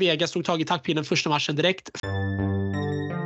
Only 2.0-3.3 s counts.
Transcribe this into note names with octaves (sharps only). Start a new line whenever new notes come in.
G2 A6
G2
D3 A#6
A6
A#6
F3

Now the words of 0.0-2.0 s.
Vegas tog tag i taktpinnen första matchen direkt.